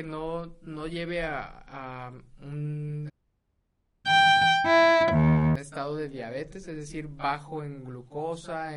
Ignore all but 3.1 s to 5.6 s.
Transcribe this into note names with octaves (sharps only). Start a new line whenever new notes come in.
G5
E4
D#2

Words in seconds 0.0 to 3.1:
no, no lleve a, a un